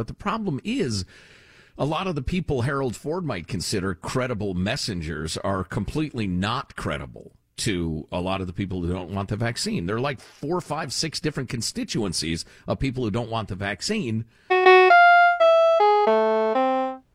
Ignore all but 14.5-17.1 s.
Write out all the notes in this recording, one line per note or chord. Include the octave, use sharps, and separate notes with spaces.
F#4
F#4
F5
E5
G#4
A3
C4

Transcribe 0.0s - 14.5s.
But the problem is, a lot of the people Harold Ford might consider credible messengers are completely not credible to a lot of the people who don't want the vaccine. There are like four, five, six different constituencies of people who don't want the vaccine